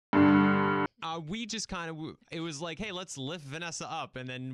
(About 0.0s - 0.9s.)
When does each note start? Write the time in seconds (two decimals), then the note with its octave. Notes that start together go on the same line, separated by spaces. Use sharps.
0.13 G2 D3 G3 D4